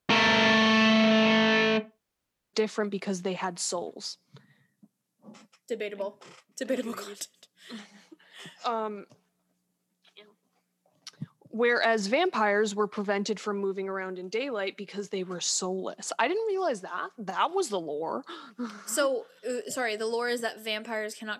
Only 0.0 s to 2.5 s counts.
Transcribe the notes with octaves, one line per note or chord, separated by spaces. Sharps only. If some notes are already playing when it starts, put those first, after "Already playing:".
A3 A#4